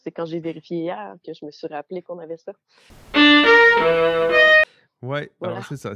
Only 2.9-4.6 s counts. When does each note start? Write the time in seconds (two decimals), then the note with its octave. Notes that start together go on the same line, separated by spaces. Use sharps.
3.14 D4
3.46 A#4
3.80 E3
4.31 D#5